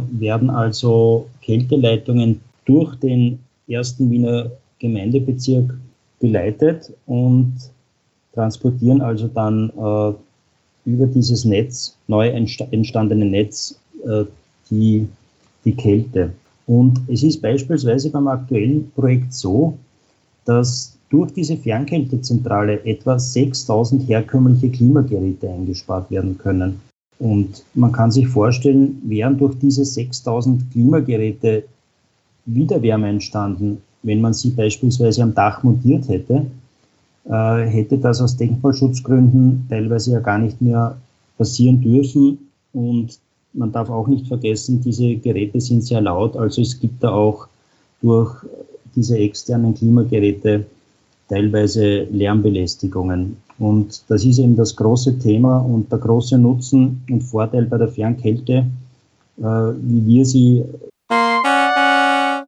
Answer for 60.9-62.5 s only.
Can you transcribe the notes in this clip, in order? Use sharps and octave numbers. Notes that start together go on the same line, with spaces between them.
A#3 C6
C#4 D5 F#5
C#4